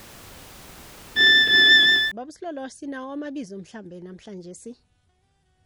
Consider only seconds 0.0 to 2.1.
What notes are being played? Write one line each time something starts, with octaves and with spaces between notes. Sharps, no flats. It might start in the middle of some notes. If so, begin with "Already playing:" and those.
A6
A6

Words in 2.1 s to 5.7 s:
Baba silolo sinawo amabizo mhlambe namhlanje si?